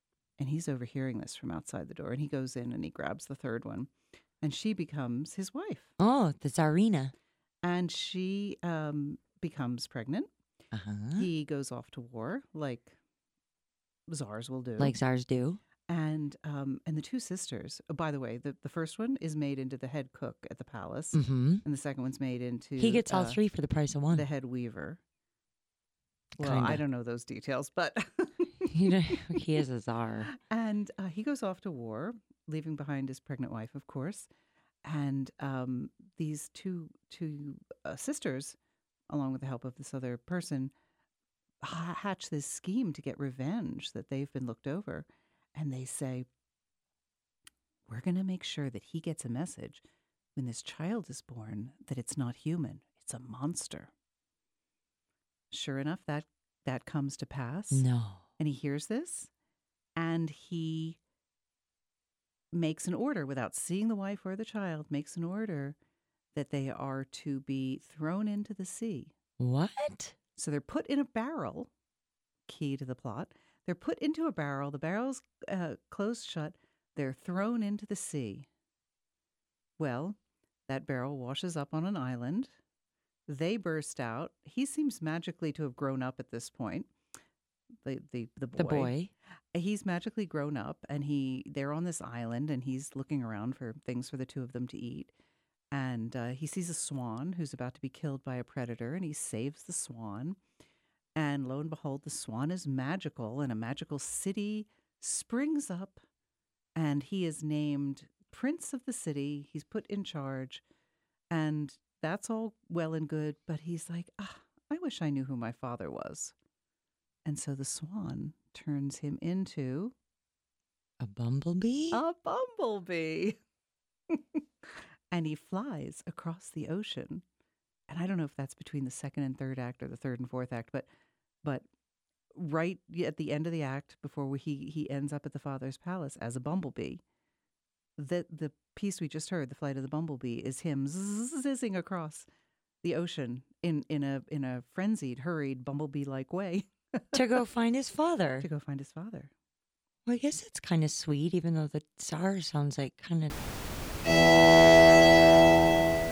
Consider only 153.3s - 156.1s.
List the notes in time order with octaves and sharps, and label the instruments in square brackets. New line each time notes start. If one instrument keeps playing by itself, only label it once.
[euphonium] E2 [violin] E5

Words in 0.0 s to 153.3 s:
And he's overhearing this from outside the door, and he goes in and he grabs the third one, and she becomes his wife Oh, the Tsarina. and she um, becomes pregnant. Uh-huh. He goes off to war, like czars will do. Like czars do. and um, and the two sisters. Oh, by the way, the, the first one is made into the head cook at the palace, Mm-hmm. and the second one's made into He gets all uh, three for the price of one. the head weaver. Well, I Kinda. don't know those details, but You know, he is a czar. and uh, he goes off to war, leaving behind his pregnant wife, of course. And um, these two two uh, sisters, along with the help of this other person, ha- hatch this scheme to get revenge that they've been looked over, and they say, "We're going to make sure that he gets a message when this child is born that it's not human; it's a monster." Sure enough, that that comes to pass No. And he hears this and he makes an order without seeing the wife or the child makes an order that they are to be thrown into the sea. What? so they're put in a barrel key to the plot they're put into a barrel the barrel's uh, closed shut they're thrown into the sea. Well that barrel washes up on an island. They burst out. He seems magically to have grown up at this point the the the boy. The boy. He's magically grown up, and he they're on this island, and he's looking around for things for the two of them to eat. And uh, he sees a swan who's about to be killed by a predator, and he saves the swan. And lo and behold, the swan is magical, and a magical city springs up, and he is named Prince of the City. He's put in charge, and that's all well and good. But he's like, ah, I wish I knew who my father was. And so the swan turns him into A bumblebee? a bumblebee. and he flies across the ocean. And I don't know if that's between the second and third act or the third and fourth act, but but right at the end of the act before he he ends up at the father's palace as a bumblebee. The the piece we just heard, the flight of the bumblebee, is him zizzing across the ocean in in a in a frenzied, hurried bumblebee like way to go find his father. to go find his father. Well, I guess it's kind of sweet, even though the Tsar sounds like kind of